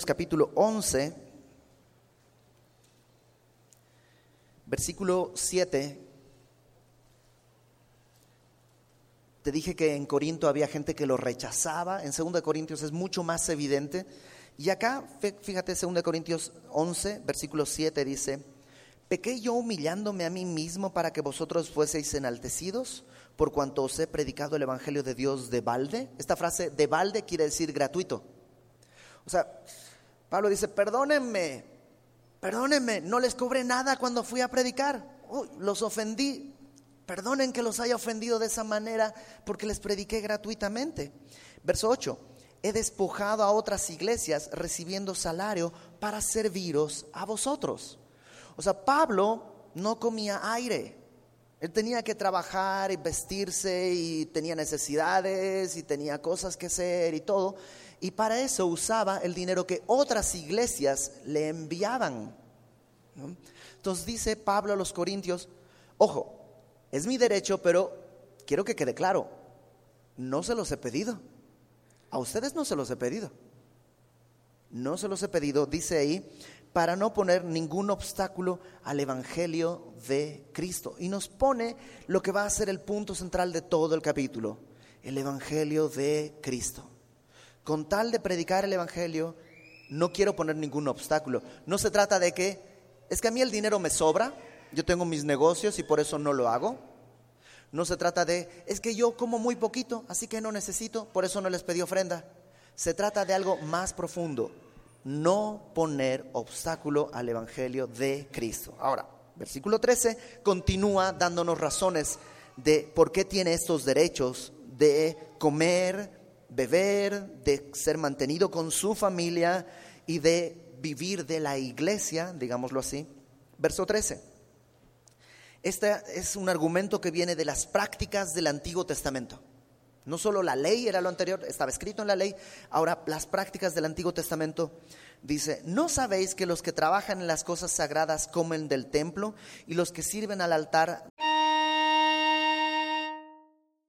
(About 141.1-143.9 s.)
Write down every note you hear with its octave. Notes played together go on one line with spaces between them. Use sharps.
D#4 A#5